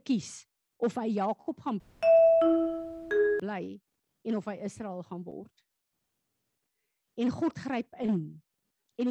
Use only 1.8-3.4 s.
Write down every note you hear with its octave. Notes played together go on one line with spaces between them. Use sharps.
E5
E4
G#4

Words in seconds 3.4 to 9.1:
bly en of hy Israel gaan word. En God gryp in. En